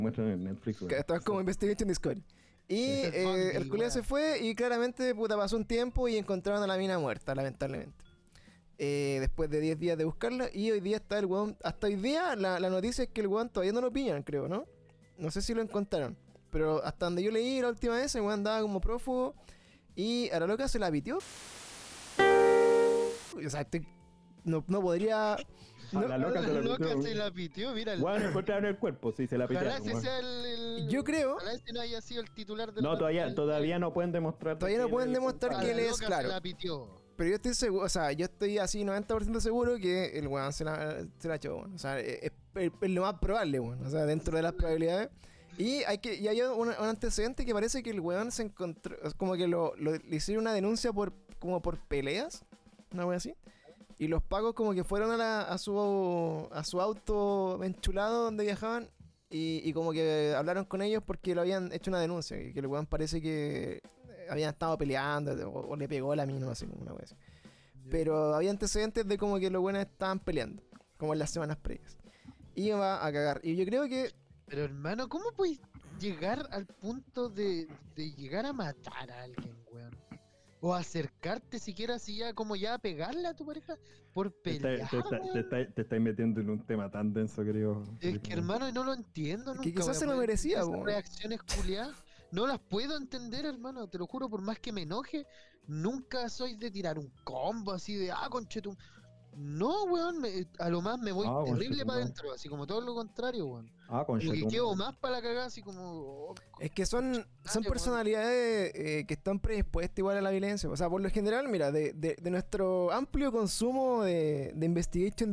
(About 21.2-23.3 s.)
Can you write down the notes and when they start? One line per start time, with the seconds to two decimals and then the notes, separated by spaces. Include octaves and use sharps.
22.19 G#3 C#4 G4 A#4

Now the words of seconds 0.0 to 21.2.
muestran en Netflix. Que weón. esto es como Investigation Discovery. Y eh, el culiao weón. se fue y claramente puta, pasó un tiempo y encontraron a la mina muerta, lamentablemente. Eh, después de 10 días de buscarla y hoy día está el weón. Hasta hoy día la, la noticia es que el weón todavía no lo pillan, creo, ¿no? No sé si lo encontraron. Pero hasta donde yo leí la última vez, el weón andaba como prófugo y a la loca se la pitió.